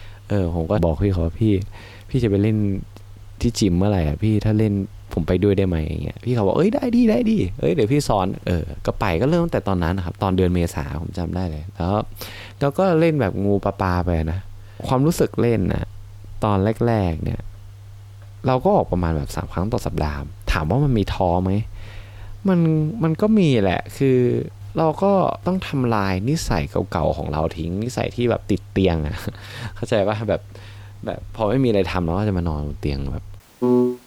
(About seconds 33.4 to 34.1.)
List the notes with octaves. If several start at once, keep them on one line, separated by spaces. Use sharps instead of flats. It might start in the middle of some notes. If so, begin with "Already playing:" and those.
B2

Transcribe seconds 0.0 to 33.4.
เออผมก็บอกพี่เขาว่าพี่พี่จะไปเล่นที่จิมเมื่อไหร่อะพี่ถ้าเล่นผมไปด้วยได้ไหมอย่างเงี้ยพี่เขาบอกเอ้ยได้ดีได้ดีเอ้ยเดี๋ยวพี่สอนเออก็ไปก็เริ่มตั้งแต่ตอนนั้นนะครับตอนเดือนเมษาผมจำได้เลย แล้วแล้วก็เล่นแบบงูปลาปลาไปนะความรู้สึกเล่นนะตอนแรกๆเนี่ยเราก็ออกประมาณแบบสามครั้งต่อสัปดาห์ถามว่ามันมีท้อไหมมันมันก็มีแหละคือเราก็ต้องทำลายนิสัยเก่าๆของเราทิ้ง นิสัยที่แบบติดเตียงอะเข้าใจว่าแบบแบบพอไม่มีอะไรทำเราก็จะมานอนบนเตียงแบบ